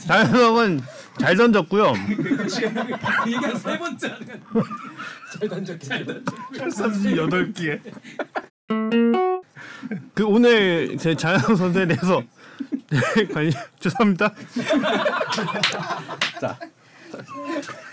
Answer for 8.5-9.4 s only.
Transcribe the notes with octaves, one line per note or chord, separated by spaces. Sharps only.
A3
A#3
F#4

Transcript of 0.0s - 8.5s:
자연석은 잘 던졌고요. 얘기한 세 번째는 잘 던졌게. 38개.